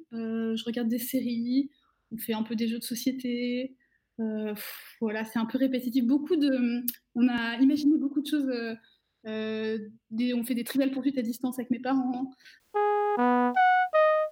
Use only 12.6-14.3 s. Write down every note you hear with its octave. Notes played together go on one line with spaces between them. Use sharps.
G#4
B3
F#5
D#5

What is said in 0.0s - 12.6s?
Euh, je regarde des séries, on fait un peu des jeux de société. Euh, voilà, c'est un peu répétitif. Beaucoup de, on a imaginé beaucoup de choses. des, on fait des triviales poursuites à distance avec mes parents